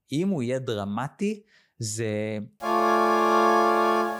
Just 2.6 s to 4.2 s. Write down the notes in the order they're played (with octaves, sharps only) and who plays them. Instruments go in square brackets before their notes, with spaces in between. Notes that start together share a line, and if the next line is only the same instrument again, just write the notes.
[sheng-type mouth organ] A3 F4 C#5 D5 F5 G#5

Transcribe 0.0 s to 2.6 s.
אם הוא יהיה דרמטי, זה,